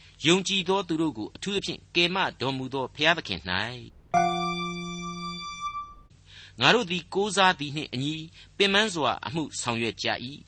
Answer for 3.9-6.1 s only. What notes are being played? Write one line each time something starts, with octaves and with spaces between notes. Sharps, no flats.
F3 F5 F#5 D6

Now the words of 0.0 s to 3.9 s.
ယုံကြည်သောသူတို့ကိုအထူးအဖြင့်ကယ်မတော်မူသောဘုရားသခင်၌